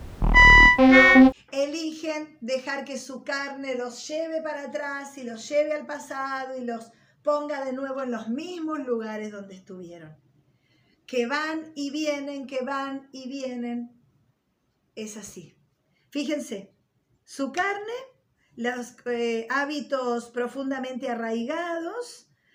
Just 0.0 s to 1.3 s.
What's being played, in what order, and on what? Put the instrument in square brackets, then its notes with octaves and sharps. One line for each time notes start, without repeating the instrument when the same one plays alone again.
[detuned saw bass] D#1
[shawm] B5
[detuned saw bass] C4
[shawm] F#4
[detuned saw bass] C4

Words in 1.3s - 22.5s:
Eligen dejar que su carne los lleve para atrás y los lleve al pasado y los ponga de nuevo en los mismos lugares donde estuvieron. Que van y vienen, que van y vienen. Es así. Fíjense, su carne, los eh, hábitos profundamente arraigados,